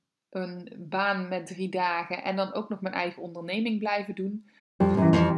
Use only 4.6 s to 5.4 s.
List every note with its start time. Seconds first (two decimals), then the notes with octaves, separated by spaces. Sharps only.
4.80 F2 G3
4.97 F#2 E3
5.13 F2